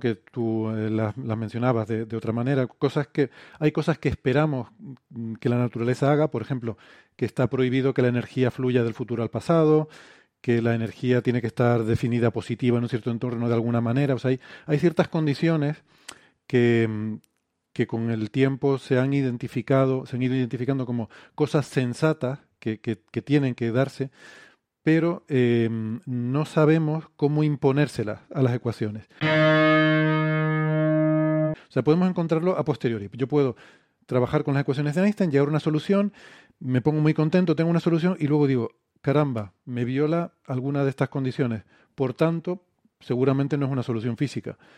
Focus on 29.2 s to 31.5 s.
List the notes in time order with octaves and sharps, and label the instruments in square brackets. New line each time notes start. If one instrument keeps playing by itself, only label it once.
[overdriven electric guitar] D#3 D#4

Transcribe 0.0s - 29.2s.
que tú eh, las, mencionabas de, otra manera, cosas que hay cosas que esperamos mm, que la naturaleza haga, por ejemplo, que está prohibido que la energía fluya del futuro al pasado, que la energía tiene que estar definida positiva en un cierto entorno de alguna manera, o sea, hay, ciertas condiciones que, que con el tiempo se han identificado, se han ido identificando como cosas sensatas que, tienen que darse, pero eh, no sabemos cómo imponérselas a las ecuaciones.